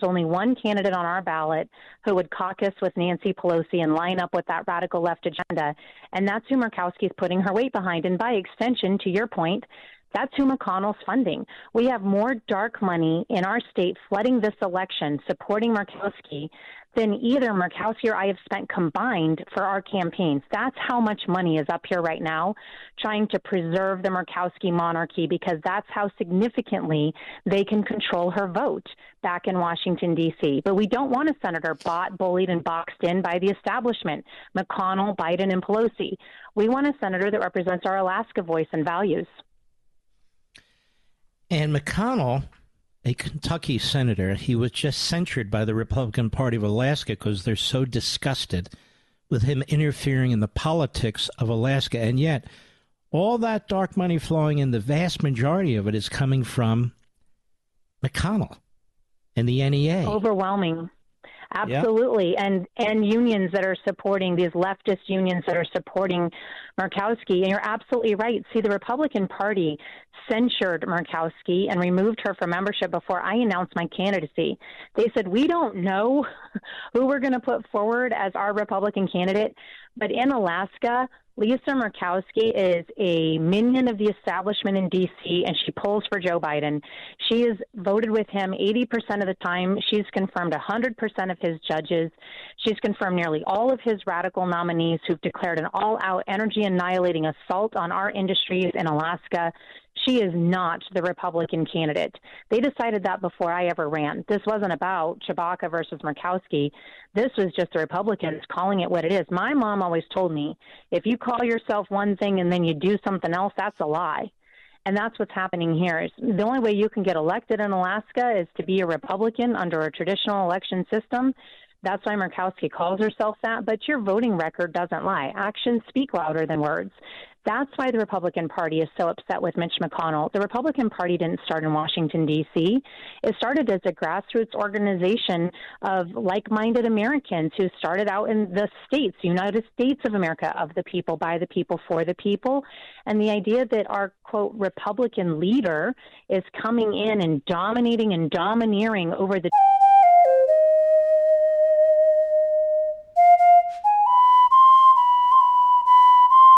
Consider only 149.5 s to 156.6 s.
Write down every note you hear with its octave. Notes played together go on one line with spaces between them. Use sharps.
G#5
G5
G5
F5
C5
D#5
F5
F5
G#5
B5
C6
B5
C6
B5
B5
C6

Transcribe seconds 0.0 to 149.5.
only one candidate on our ballot who would caucus with Nancy Pelosi and line up with that radical left agenda. And that's who Murkowski is putting her weight behind. And by extension, to your point, that's who McConnell's funding. We have more dark money in our state flooding this election, supporting Murkowski, than either Murkowski or I have spent combined for our campaigns. That's how much money is up here right now, trying to preserve the Murkowski monarchy because that's how significantly they can control her vote back in Washington, D.C. But we don't want a senator bought, bullied, and boxed in by the establishment McConnell, Biden, and Pelosi. We want a senator that represents our Alaska voice and values. And McConnell, a Kentucky senator, he was just censured by the Republican Party of Alaska because they're so disgusted with him interfering in the politics of Alaska. And yet, all that dark money flowing in, the vast majority of it is coming from McConnell and the NEA. Overwhelming. Absolutely. Yep. And and unions that are supporting these leftist unions that are supporting Murkowski. And you're absolutely right. See, the Republican Party censured Murkowski and removed her from membership before I announced my candidacy. They said, We don't know who we're going to put forward as our Republican candidate, but in Alaska, Lisa Murkowski is a minion of the establishment in D.C., and she polls for Joe Biden. She has voted with him 80% of the time. She's confirmed 100% of his judges. She's confirmed nearly all of his radical nominees who've declared an all out energy annihilating assault on our industries in Alaska. She is not the Republican candidate. They decided that before I ever ran. This wasn't about Tshibaka versus Murkowski. This was just the Republicans calling it what it is. My mom always told me if you call yourself one thing and then you do something else, that's a lie. And that's what's happening here. The only way you can get elected in Alaska is to be a Republican under a traditional election system. That's why Murkowski calls herself that, but your voting record doesn't lie. Actions speak louder than words. That's why the Republican Party is so upset with Mitch McConnell. The Republican Party didn't start in Washington, D.C., it started as a grassroots organization of like minded Americans who started out in the states, United States of America, of the people, by the people, for the people. And the idea that our, quote, Republican leader is coming in and dominating and domineering over the